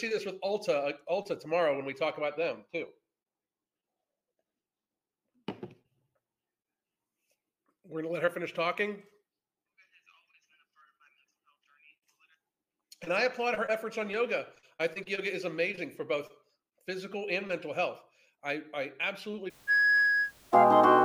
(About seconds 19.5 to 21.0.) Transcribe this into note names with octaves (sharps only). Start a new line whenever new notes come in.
G#6
B2 G#3 G4 F5
D#4 A4 C6
D4 F#4 G4 C6